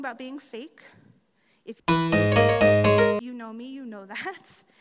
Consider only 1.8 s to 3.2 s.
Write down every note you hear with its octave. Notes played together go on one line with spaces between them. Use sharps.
E3 B4
G#2 D#5
C#5
A#3 D#5
C#5
G#2 D#5
G#3 C#5
A#4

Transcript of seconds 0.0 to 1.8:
about being fake. If